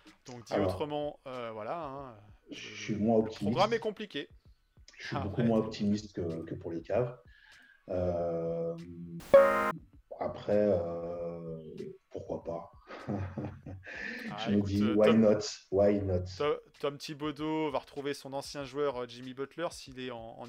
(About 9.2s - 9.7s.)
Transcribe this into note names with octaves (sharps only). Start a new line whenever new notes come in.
G#3 C4 F4 A#4 C#5 D#5